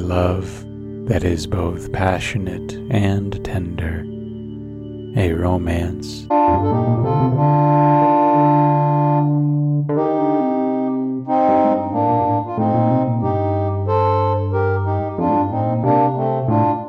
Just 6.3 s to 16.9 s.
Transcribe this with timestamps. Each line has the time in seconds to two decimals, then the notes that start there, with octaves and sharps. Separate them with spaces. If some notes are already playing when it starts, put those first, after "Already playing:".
Already playing: D4 F4
6.48 F2
6.54 G2
6.63 A4
6.71 A#2 D#4 G4
6.87 A#2
6.97 A#2
7.03 C3 F4 A4
7.12 D3
7.20 C3
7.32 C3
7.35 D3 D4 F4
8.02 D#3
8.33 D3
9.89 D3
9.96 D#3 D#4 G4
10.18 D3
10.40 C3
11.27 C4 D#4
11.48 G2
11.64 A2
11.71 G2
11.92 A2 A#3 D4
12.09 A#2
12.20 G2
12.25 A2
12.46 F4
12.57 A2 C4 D#4
12.74 A#2
12.91 C3
13.07 A#2
13.22 G2 D#4 G4
13.87 A4 C5
14.52 G4 A#4
14.86 D#4 G4
15.18 F2 D4 F4
15.29 A2
15.35 G2
15.51 A2 C4 D#4
15.68 A#2
15.83 C3 A#3 D4
16.16 A3 C4
16.48 A2 D4 F4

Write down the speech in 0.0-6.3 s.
love that is both passionate and tender, a romance